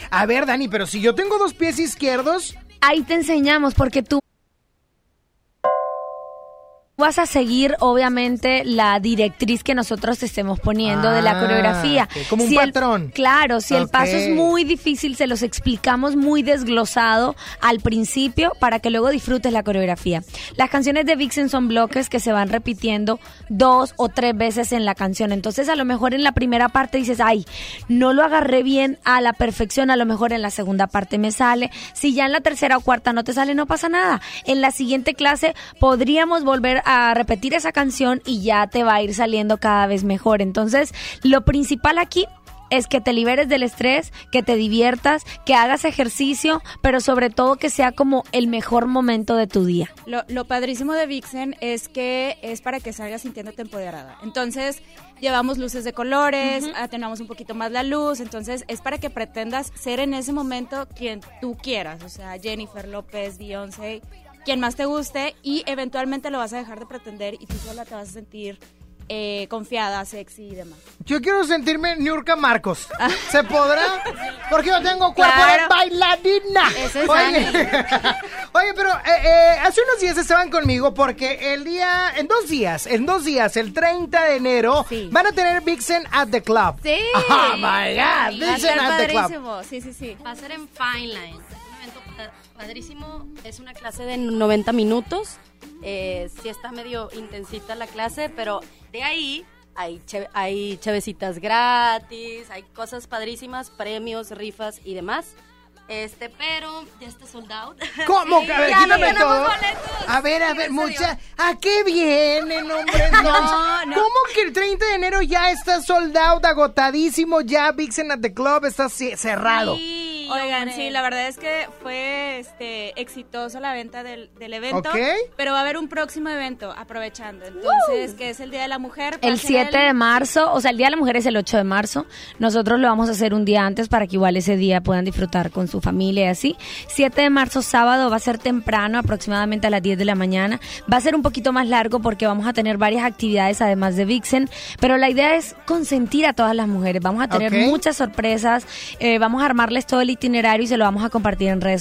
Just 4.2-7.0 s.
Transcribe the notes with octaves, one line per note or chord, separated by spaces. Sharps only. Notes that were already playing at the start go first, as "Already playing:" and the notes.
C5 D5 E5 F#5 C6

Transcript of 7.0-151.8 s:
vas a seguir obviamente la directriz que nosotros te estemos poniendo de la Ah, coreografía. como un el- patrón. claro, si el paso es muy difícil, se los explicamos muy desglosado al principio para que luego disfrutes la coreografía. Las canciones de Vixen son bloques que se van repitiendo dos o tres veces en la canción. Entonces a lo mejor en la primera parte dices, ay, no lo agarré bien a la perfección, a lo mejor en la segunda parte me sale. Si ya en la tercera o cuarta no te sale, no pasa nada. En la siguiente clase podríamos volver a repetir esa canción y ya te va a ir saliendo cada vez mejor. Entonces, lo principal aquí es que te liberes del estrés, que te diviertas, que hagas ejercicio, pero sobre todo que sea como el mejor momento de tu día. Lo, lo padrísimo de Vixen es que es para que salgas sintiéndote empoderada. Entonces, llevamos luces de colores, atenuamos un poquito más la luz, entonces es para que pretendas ser en ese momento quien tú quieras, o sea, Jennifer López, Beyoncé, quien más te guste y eventualmente lo vas a dejar de pretender y tú sola te vas a sentir eh, confiada, sexy y demás. yo quiero sentirme Niurka Marcos. ¿Se podrá? Porque yo tengo cuerpo Claro. de bailarina. Es Oye. Oye, pero eh, eh, hace unos días estaban conmigo porque el día, en dos días, en dos días, el 30 de enero, van a tener Vixen at the Club. Sí. Oh my God, Vixen at the Club. sí, sí, sí. Va a ser en Fine Line. Padrísimo. Es una clase de 90 minutos. Eh, sí está medio intensita la clase, pero de ahí hay, che- hay chevecitas gratis, hay cosas padrísimas, premios, rifas y demás. Este, pero ya está sold out. ¿Cómo? Sí, a ver, no quítame todo. boletos. A ver, a Sí, ver, en serio. mucha. ¿A qué vienen, hombre? No, No, no. ¿Cómo que el 30 de enero ya está sold out, agotadísimo? Ya Vixen at the Club está ce- Oigan, sí, la verdad es que fue este exitoso la venta del, del evento, Ok. pero va a haber un próximo evento aprovechando. Entonces, que es el Día de la Mujer. El ser 7 de marzo, o sea, el Día de la Mujer es el 8 de marzo. Nosotros lo vamos a hacer un día antes para que igual ese día puedan disfrutar con su familia y así. 7 de marzo, sábado, va a ser temprano, aproximadamente a las 10 de la mañana. Va a ser un poquito más largo porque vamos a tener varias actividades además de Vixen, pero la idea es consentir a todas las mujeres. Vamos a tener muchas sorpresas, eh, vamos a armarles todo el itinerario y se lo vamos a compartir en redes